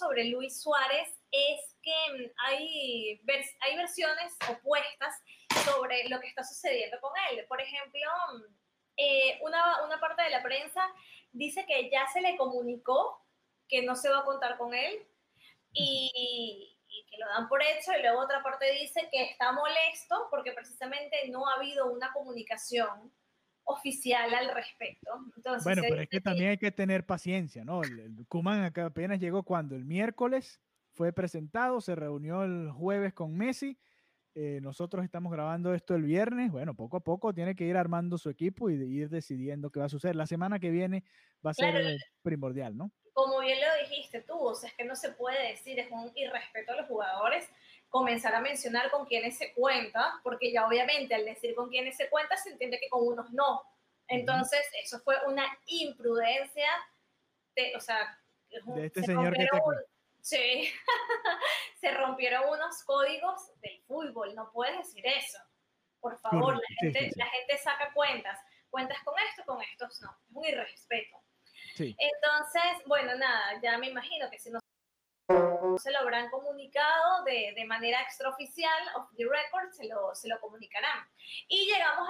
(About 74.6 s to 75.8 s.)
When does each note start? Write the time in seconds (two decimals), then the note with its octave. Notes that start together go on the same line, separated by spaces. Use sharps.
75.30 F#3
75.34 F3
75.62 F#3